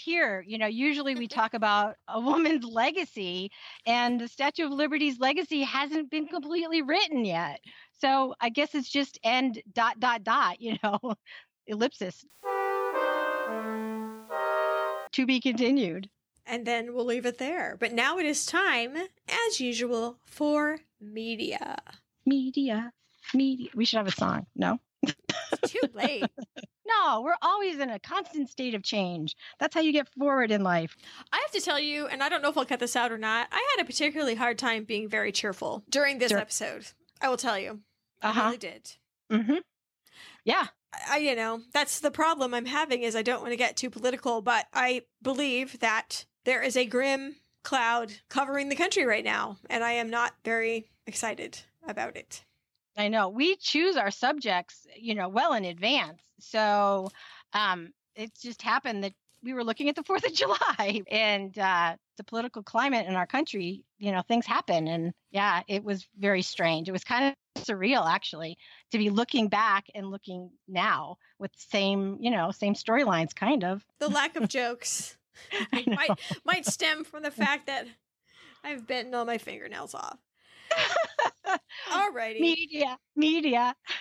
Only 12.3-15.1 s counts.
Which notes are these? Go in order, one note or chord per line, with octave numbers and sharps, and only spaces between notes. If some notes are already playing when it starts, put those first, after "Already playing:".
G4 A4 B4
D4 D#4 F#4 C5
A3
G4 A#4 C5 C#5 D#5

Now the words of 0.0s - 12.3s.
here. You know, usually we talk about a woman's legacy, and the Statue of Liberty's legacy hasn't been completely written yet. So I guess it's just end dot dot dot, you know, ellipsis